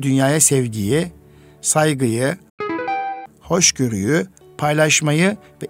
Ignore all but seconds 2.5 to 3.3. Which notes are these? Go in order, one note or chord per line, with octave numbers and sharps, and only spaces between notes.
G#4
E4
B4
G5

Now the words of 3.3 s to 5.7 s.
hoşgörüyü, paylaşmayı ve